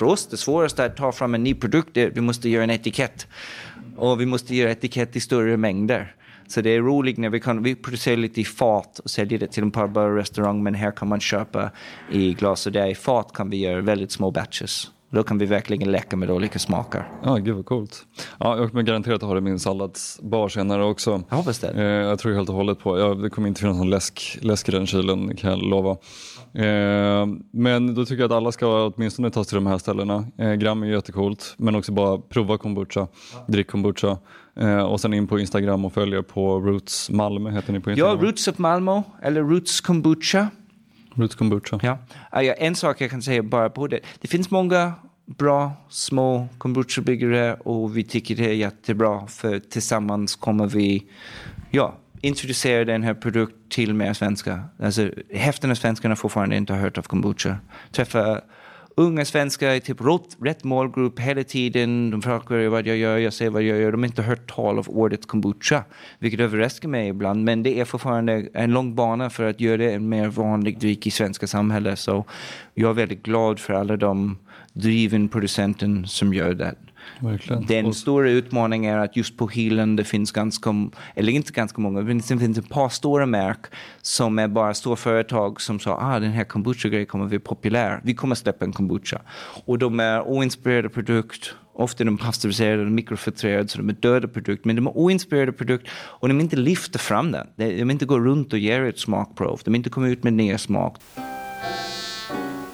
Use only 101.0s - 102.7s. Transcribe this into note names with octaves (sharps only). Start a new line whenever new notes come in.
C2 C4 G5
B1 F#3 A3 F4
C#2 G3 A#3 C#4 D4 F#4